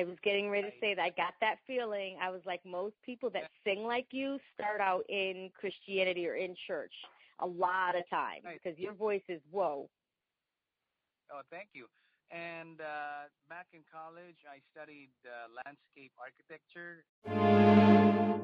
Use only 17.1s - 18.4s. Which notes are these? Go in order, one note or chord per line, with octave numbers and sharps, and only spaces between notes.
G#2 G#3 A3 D4 F4